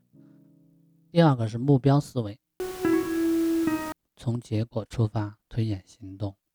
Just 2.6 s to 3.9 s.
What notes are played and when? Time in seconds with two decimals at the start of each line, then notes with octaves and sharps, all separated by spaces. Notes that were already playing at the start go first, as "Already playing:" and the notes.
Already playing: F#4
2.85 E4
2.93 F#4
3.03 E4
3.67 D#4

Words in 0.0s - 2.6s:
第二个是目标思维，